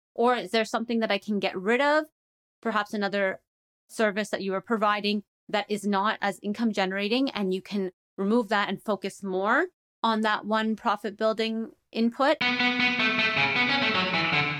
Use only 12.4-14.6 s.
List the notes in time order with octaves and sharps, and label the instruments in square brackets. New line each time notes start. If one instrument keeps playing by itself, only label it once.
[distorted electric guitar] B3
B3
B3
A3
A3
C#3
B3
C#4
A3
F#3
E3
D3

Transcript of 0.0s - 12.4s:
Or is there something that I can get rid of? Perhaps another service that you are providing that is not as income generating and you can remove that and focus more on that one profit building input.